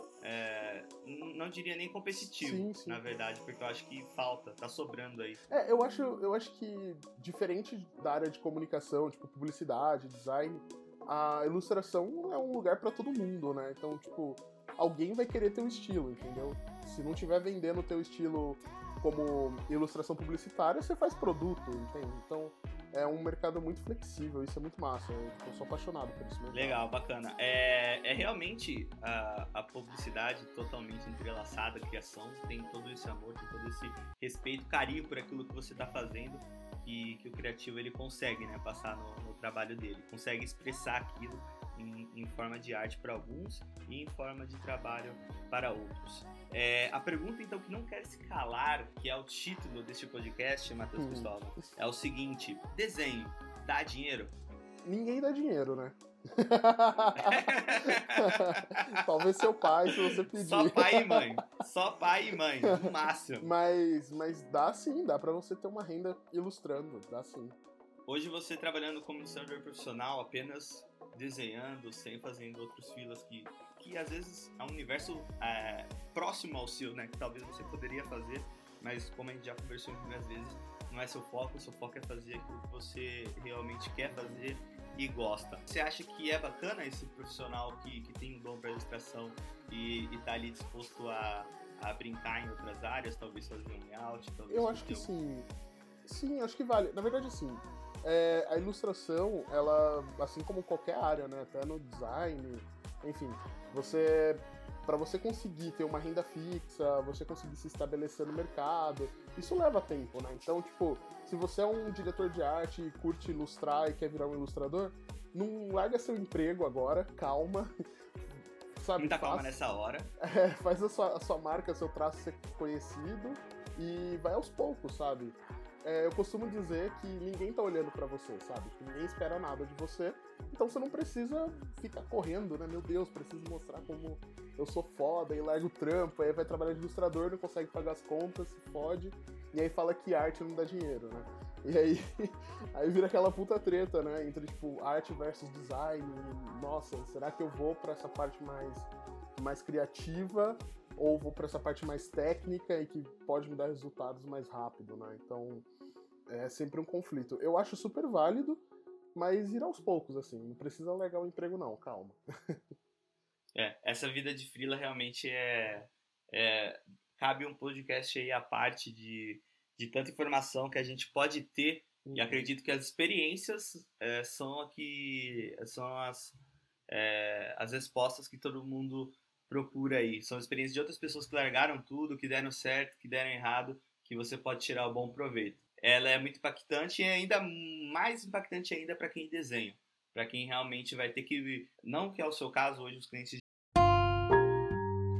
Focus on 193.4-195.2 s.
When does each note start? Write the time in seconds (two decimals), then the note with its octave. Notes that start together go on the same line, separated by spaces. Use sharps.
193.76 G1 C3 F4
194.30 B1 D4 G4 A#5 G#6
194.71 G2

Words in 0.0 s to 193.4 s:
é não diria nem competitivo, sim, sim. na verdade, porque eu acho que falta, tá sobrando aí. É, eu acho, eu acho que, diferente da área de comunicação, tipo publicidade, design, a ilustração é um lugar para todo mundo, né? Então, tipo, alguém vai querer ter um estilo, entendeu? Se não tiver vendendo o teu estilo como ilustração publicitária, você faz produto, entende? Então é um mercado muito flexível, isso é muito massa. Eu, eu sou apaixonado por isso mesmo. Legal, bacana. É, é realmente a, a, publicidade totalmente entrelaçada, a criação, tem todo esse amor, tem todo esse respeito, carinho por aquilo que você está fazendo. Que, que o criativo ele consegue né, passar no, no trabalho dele, consegue expressar aquilo em, em forma de arte para alguns e em forma de trabalho para outros. É, a pergunta, então, que não quer se calar, que é o título deste podcast, Matheus hum. Cristóvão, é o seguinte: desenho dá dinheiro? Ninguém dá dinheiro, né? Talvez seu pai, se você pedir. Só pai e mãe. Só pai e mãe, no máximo. Mas, mas dá sim, dá para você ter uma renda ilustrando, dá sim. Hoje você trabalhando como ilustrador profissional, apenas desenhando, sem fazendo outros filas que, que às vezes é um universo é, próximo ao seu, né? Que talvez você poderia fazer, mas como a gente já conversou muitas vezes, não é seu foco, seu foco é fazer aquilo que você realmente quer fazer e gosta. Você acha que é bacana esse profissional que, que tem um dom para ilustração e, está ali disposto a, a brincar em outras áreas, talvez fazer um layout? Talvez Eu acho que sim. Sim, acho que vale. Na verdade, sim. É, a ilustração, ela, assim como qualquer área, né, até no design, enfim, você para você conseguir ter uma renda fixa, você conseguir se estabelecer no mercado, isso leva tempo, né? Então, tipo, se você é um diretor de arte e curte ilustrar e quer virar um ilustrador, não larga seu emprego agora, calma. Sabe, Muita calma nessa hora. É, faz a sua, a sua marca, seu traço ser conhecido e vai aos poucos, sabe? É, eu costumo dizer que ninguém tá olhando para você, sabe? Que ninguém espera nada de você. Então você não precisa ficar correndo, né? Meu Deus, preciso mostrar como eu sou foda e larga o trampo. Aí vai trabalhar de ilustrador, não consegue pagar as contas, se fode. E aí fala que arte não dá dinheiro, né? E aí, aí vira aquela puta treta, né? Entre, tipo, arte versus design. Nossa, será que eu vou para essa parte mais, mais criativa ou vou para essa parte mais técnica e que pode me dar resultados mais rápido, né? Então é sempre um conflito. Eu acho super válido, mas ir aos poucos, assim. Não precisa largar o emprego, não, calma. é, essa vida de frila realmente é, é. Cabe um podcast aí à parte de, de tanta informação que a gente pode ter. Uhum. E acredito que as experiências é, são aqui. são as, é, as respostas que todo mundo procura aí. São experiências de outras pessoas que largaram tudo, que deram certo, que deram errado, que você pode tirar o bom proveito. Ela é muito impactante e ainda mais impactante ainda para quem desenha, para quem realmente vai ter que não que é o seu caso hoje os clientes